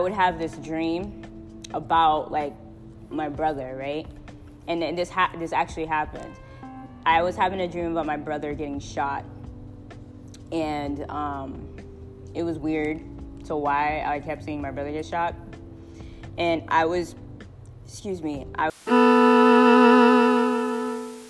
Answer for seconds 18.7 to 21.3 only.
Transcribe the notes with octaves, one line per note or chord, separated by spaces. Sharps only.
B3 A4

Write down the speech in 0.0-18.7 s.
would have this dream about like my brother, right? And then this ha- this actually happened. I was having a dream about my brother getting shot, and um, it was weird. So why I kept seeing my brother get shot, and I was, excuse me, I